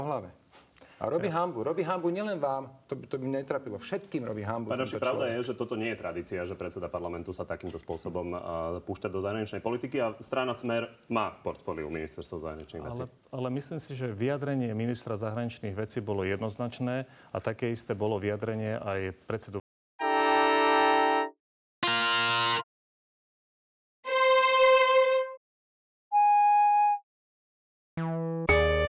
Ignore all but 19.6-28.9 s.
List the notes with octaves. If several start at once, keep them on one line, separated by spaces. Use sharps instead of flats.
D4 E4 G4 A4 G5 A#5
F4 A#4
C5
G#5
E3
D#2 G#4 D5 C#7